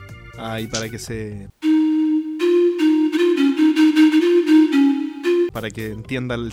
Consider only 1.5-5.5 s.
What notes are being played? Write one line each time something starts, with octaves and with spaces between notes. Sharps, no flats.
D#4
F4
D#4
D#4
F4
C#4
D#4
D#4
D#4
D#4
F4
D#4
C#4
F4